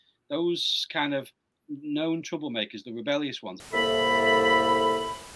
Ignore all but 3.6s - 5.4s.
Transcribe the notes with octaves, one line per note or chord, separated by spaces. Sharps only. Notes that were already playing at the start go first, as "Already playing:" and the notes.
C2 A2 A#3 A4 E5 B5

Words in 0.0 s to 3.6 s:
those kind of known troublemakers, the rebellious ones.